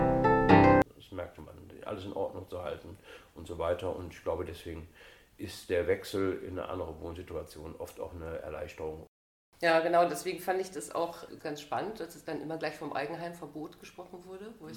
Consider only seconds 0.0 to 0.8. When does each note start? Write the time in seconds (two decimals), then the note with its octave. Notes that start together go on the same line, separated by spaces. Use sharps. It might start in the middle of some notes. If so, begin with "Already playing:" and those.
Already playing: C3 E3 G3 A#4
0.24 A4
0.49 G2 E3 G3 A#4
0.64 C5